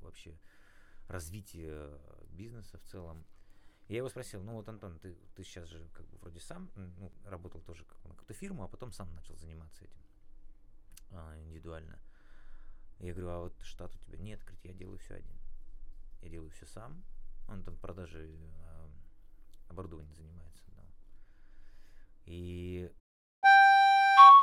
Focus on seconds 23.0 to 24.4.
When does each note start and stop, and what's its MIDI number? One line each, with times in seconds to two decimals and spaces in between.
23.44 24.28 79
24.17 24.38 85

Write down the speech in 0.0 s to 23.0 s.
вообще развития э, бизнеса в целом. Я его спросил, ну вот, Антон, ты, ты сейчас же как бы вроде сам ну, работал тоже как на какую-то фирму, а потом сам начал заниматься этим а, индивидуально. Я говорю, а вот штат у тебя нет? Говорит, я делаю все один. Я делаю все сам. Он там продажей а, оборудования занимается. да. И